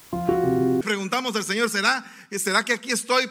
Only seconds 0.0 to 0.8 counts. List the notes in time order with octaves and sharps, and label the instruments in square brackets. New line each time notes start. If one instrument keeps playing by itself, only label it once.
[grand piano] F3 F4
F3 F#4
C3 G4
C3